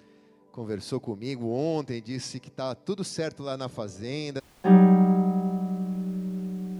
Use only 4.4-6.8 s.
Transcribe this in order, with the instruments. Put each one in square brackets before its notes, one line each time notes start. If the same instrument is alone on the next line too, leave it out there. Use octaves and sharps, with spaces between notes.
[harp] F#3 G3 D#4